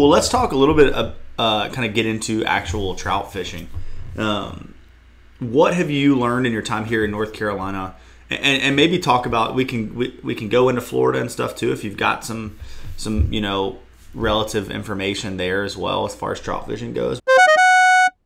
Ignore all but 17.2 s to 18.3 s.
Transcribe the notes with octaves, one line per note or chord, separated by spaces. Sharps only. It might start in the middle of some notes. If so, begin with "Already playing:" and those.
C5
F#5
D#5
F#5